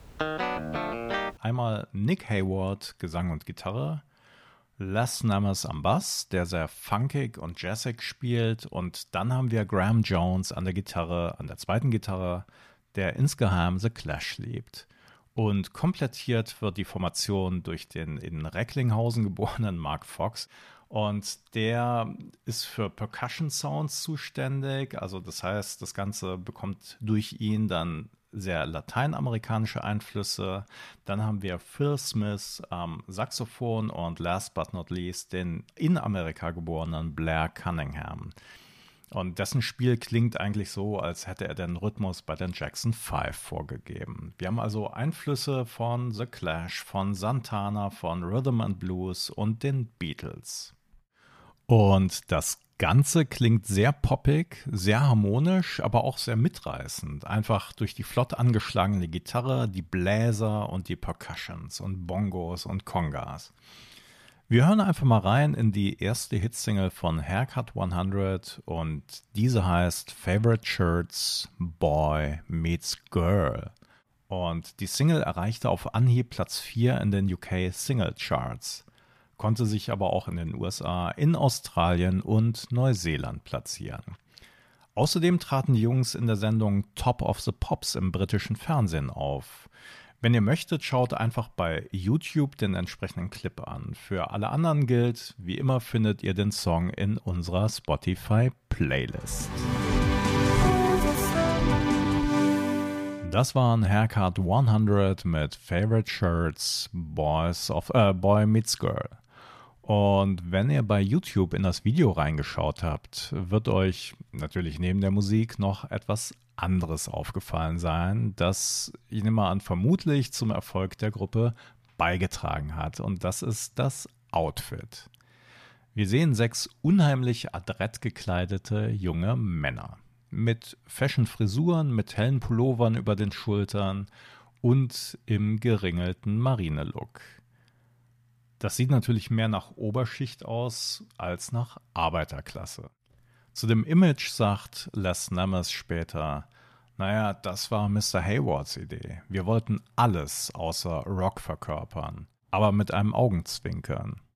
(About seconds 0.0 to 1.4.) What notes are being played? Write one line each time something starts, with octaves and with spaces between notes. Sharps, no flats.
D#3
F#3 B3 D4
D#2
D3 F3 A3
A#2
G3 A#3 D#4 G4